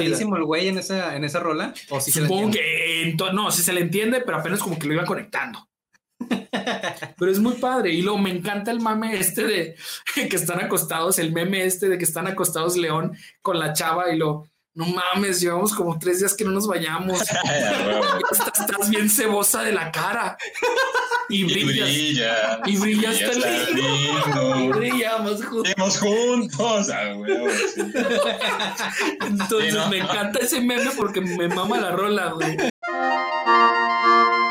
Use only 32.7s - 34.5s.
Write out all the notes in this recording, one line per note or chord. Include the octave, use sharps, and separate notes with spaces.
F5
C4 F4 D#5
D#5
A#5
C6
A#5
A#3 F4 A#5
C6
A#5
A#5
C6
A#3 F4
C6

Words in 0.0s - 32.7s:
pasadísimo el güey en esa, en esa rola. O se la Supongo entiende? que en to- no, sí se le entiende, pero apenas como que lo iba conectando. Pero es muy padre. Y luego me encanta el mame este de que están acostados, el meme este de que están acostados León con la chava y lo no mames, llevamos como tres días que no nos bañamos. Estás, estás bien cebosa de la cara y Y brillas. brilla. Y brillas tan tan lindo. Y lindo. brillamos juntos. Brillamos juntos. Ah, huevo, sí. Entonces Sí, no, me encanta ese meme porque me mama la rola, güey.